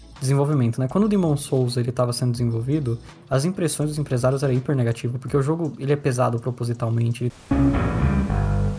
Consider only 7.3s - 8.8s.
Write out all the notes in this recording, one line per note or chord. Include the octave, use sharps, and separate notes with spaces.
C2 C#3 C#4
A1 E2 G#2 B2
C#2 C#3 G3
G1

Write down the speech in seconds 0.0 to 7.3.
desenvolvimento, né? Quando o Demon Souls ele estava sendo desenvolvido, as impressões dos empresários eram hiper negativas, porque o jogo ele é pesado propositalmente, ele